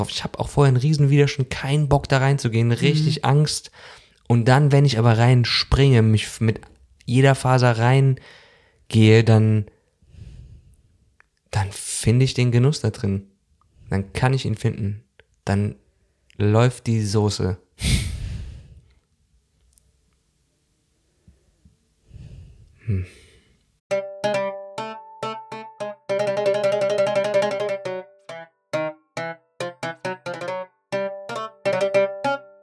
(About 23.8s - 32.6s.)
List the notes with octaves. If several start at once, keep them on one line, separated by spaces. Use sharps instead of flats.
G3
G#3
G3
A3
A3
A3
G#3
G3
G#3
G3
G#3
G3
G#3
G3
G#3
G3
G#3
G3
G#3
G3
G#3
G3
G#3
G3
G#3
G3
F#3
E3
D#3
E3
F3
E3
F#3
F3
E3
F3
F#3
G3
A#3
A3
G3
F#3
G3
G3
C#4